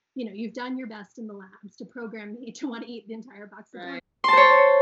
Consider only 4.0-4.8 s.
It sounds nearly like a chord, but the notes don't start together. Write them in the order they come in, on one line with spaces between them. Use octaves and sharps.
C6 A5 C5 C#5